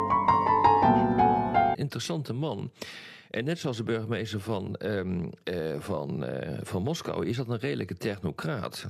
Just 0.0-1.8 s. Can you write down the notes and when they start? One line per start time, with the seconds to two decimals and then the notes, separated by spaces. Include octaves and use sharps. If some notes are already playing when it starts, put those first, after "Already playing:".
Already playing: G1 G2 C#4 A#5 C6
0.10 B5 C#6
0.28 A#5 C6
0.46 A5 B5
0.64 G#5 A#5
0.82 C2 A#2 F#3 B3 G5 A5
1.18 F#5 G#5
1.54 F5 G5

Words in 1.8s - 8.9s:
interessante man. En net zoals de burgemeester van, um, uh, van, van Moskou is dat een redelijke technocraat.